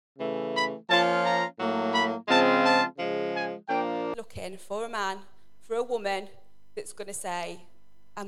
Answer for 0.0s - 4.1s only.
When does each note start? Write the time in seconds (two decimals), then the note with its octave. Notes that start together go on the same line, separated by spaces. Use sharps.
0.19 C#3 E3 A3
0.54 B5
0.89 F3 A#3 C#4 F4 A5
1.23 A#5
1.59 A2 F#3 A#3
1.94 B5
2.28 C#3 F3 G#3 C4 F4 A5
2.64 A5
2.98 C#3 F3 G#3
3.33 G#5
3.68 A#2 F3 A#3 D4 G5